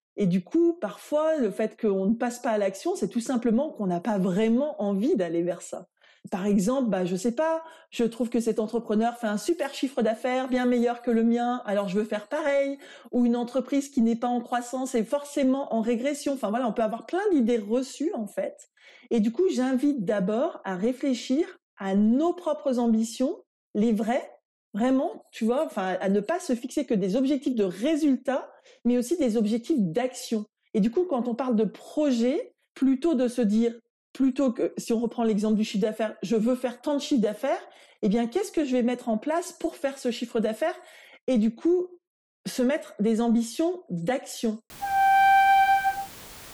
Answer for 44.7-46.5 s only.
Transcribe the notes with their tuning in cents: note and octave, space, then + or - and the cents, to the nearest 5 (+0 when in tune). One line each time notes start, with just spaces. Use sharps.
G5 -5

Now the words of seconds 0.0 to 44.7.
Et du coup, parfois, le fait qu'on ne passe pas à l'action, c'est tout simplement qu'on n'a pas vraiment envie d'aller vers ça. Par exemple, bah je sais pas, je trouve que cet entrepreneur fait un super chiffre d'affaires, bien meilleur que le mien, alors je veux faire pareil. Ou une entreprise qui n'est pas en croissance est forcément en régression. Enfin voilà, on peut avoir plein d'idées reçues en fait. Et du coup, j'invite d'abord à réfléchir à nos propres ambitions, les vraies, Vraiment, tu vois, enfin, à ne pas se fixer que des objectifs de résultats, mais aussi des objectifs d'action. Et du coup, quand on parle de projet, plutôt de se dire, plutôt que, si on reprend l'exemple du chiffre d'affaires, je veux faire tant de chiffre d'affaires, eh bien, qu'est-ce que je vais mettre en place pour faire ce chiffre d'affaires? Et du coup, se mettre des ambitions d'action.